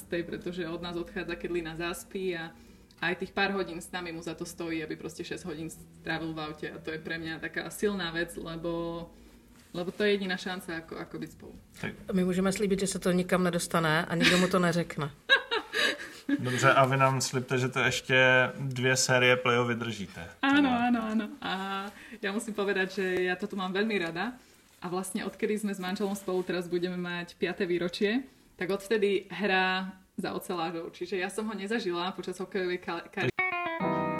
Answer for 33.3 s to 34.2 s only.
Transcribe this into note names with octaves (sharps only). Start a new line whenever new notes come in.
F#4
F4
E4
F#2 D#3 G3 B3 D#4 E4